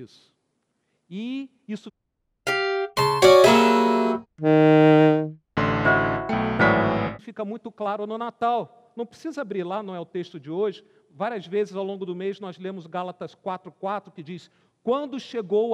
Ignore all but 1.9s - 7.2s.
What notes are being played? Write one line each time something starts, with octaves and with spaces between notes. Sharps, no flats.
G4 F5
C#3 A5 C6
C#4 F#4 C#5 D5
F#3 G3 A#3 G#4 E5
D#3
A1 D3 C6
E4 F#4 C5 D#5
B1 A3 G5
G#1 A2 E3 F#3 B4 C5 D5 B6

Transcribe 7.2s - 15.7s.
fica muito claro no Natal. Não precisa abrir lá, não é o texto de hoje. Várias vezes ao longo do mês nós lemos Gálatas 4:4 que diz: "Quando chegou